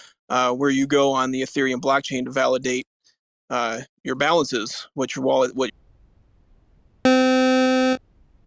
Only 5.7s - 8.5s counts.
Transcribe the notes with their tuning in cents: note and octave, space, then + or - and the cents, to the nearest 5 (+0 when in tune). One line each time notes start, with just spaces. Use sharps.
C4 -25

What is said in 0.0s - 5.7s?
uh, where you go on the Ethereum blockchain to validate uh, your balances, what your wallet what